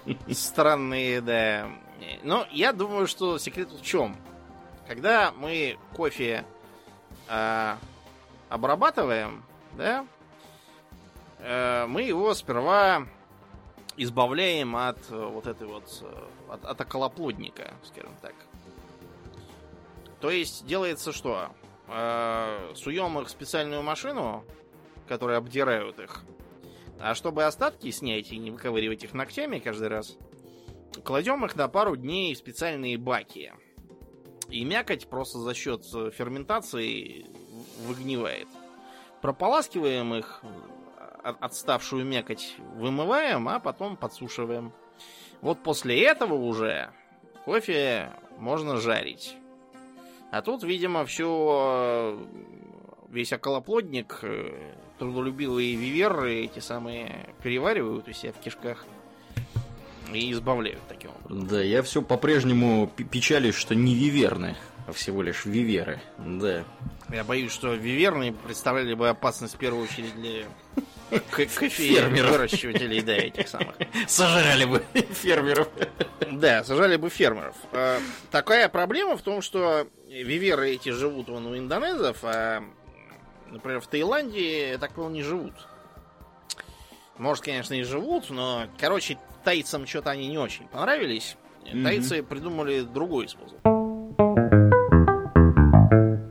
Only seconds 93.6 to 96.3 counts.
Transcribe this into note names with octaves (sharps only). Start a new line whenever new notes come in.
A3
G#3
A#2
G#2
B4
E2
G4
E2
D2
G#1
A2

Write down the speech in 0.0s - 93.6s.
странные, да. Но я думаю, что секрет в чем? Когда мы кофе э, обрабатываем, да, э, мы его сперва избавляем от э, вот этой вот э, от, от околоплодника, скажем так. То есть делается что? Э, суем их в специальную машину, которые обдирают их. А чтобы остатки снять и не выковыривать их ногтями каждый раз, кладем их на пару дней в специальные баки. И мякоть просто за счет э, ферментации выгнивает. Прополаскиваем их, отставшую мякоть вымываем, а потом подсушиваем. Вот после этого уже кофе можно жарить. А тут, видимо, все э, весь околоплодник, э, трудолюбивые виверы эти самые переваривают у себя в кишках и избавляют таким образом. Да, я все по-прежнему печалюсь, что не виверны, а всего лишь виверы. Да. Я боюсь, что виверны представляли бы опасность в первую очередь для кофееров, выращивателей, да, этих самых. Сожрали бы фермеров. Да, сажали бы фермеров. Такая проблема в том, что виверы эти живут вон у индонезов, а, например, в Таиланде, так понял, не живут. Может, конечно, и живут, но, короче, тайцам что-то они не очень понравились. Mm-hmm. Тайцы придумали другой способ.